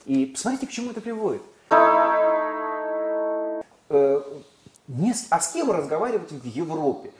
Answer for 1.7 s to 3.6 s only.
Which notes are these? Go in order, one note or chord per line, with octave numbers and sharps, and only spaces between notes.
A3 D#4 E4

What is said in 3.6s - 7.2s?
Э, не, а с кем разговаривать в Европе?